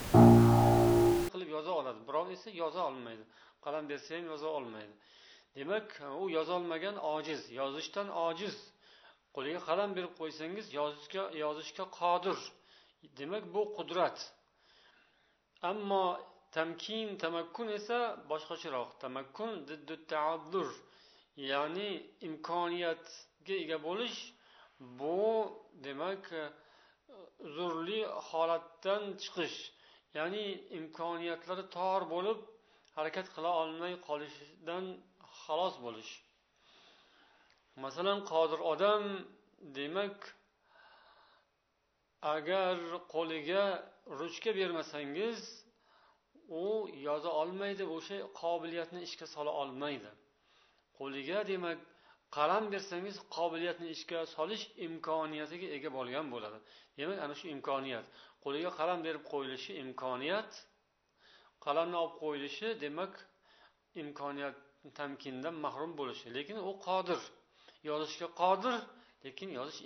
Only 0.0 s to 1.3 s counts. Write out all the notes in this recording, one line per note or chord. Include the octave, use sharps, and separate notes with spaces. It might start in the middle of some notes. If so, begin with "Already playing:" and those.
A#1 A#2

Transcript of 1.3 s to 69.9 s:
qilib yoza oladi. Birov esa yoza olmaydi. Qalam bersa ham yoza olmaydi. Demak u yozolmagan ojiz yozishdan ojiz. Qo'liga qalam berib qo'ysangiz yozishga yozishga qodir. Demak bu qudrat. Ammo tamkin tamakkun esa boshqacharoq. Tamakkun ya'ni imkoniyatga ega bo'lish. Bu demak uzrli holatdan chiqish ya'ni imkoniyatlari tor bo'lib harakat qila olmay qolishdan xalos bo'lish. Masalan qodir odam demak agar qo'liga ruchka bermasangiz u yoza olmaydi o'sha qobiliyatni ishga sola olmaydi. Qo'liga demak qalam bersangiz qobiliyatni ishga solish imkoniyatiga ega bo'lgan bo'ladi. Demak ana shu imkoniyat. Qo'liga qalam berib qo'yilishi imkoniyat. Qalamni olib qo'yilishi demak imkoniyat tamkindan mahrum bo'lishi. Lekin u qodir. Yozishga qodir lekin yozish